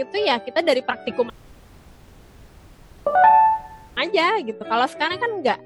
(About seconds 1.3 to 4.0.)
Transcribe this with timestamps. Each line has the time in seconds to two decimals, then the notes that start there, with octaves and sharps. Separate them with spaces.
3.07 D5
3.15 F#5
3.24 A5